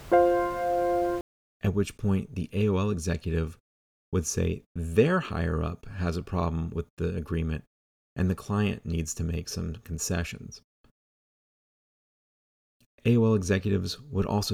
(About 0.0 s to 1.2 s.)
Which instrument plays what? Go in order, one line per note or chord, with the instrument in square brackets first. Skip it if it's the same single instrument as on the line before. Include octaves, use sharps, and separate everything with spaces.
[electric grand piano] F4 C5 F5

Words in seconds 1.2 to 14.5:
at which point the AOL executive would say their higher up has a problem with the agreement and the client needs to make some concessions. AOL executives would also